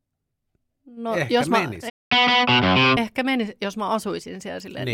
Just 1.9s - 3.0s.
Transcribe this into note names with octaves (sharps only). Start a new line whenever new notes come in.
B3
B3
B2
F#2
C3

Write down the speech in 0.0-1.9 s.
No, Ehkä jos mä, menisi.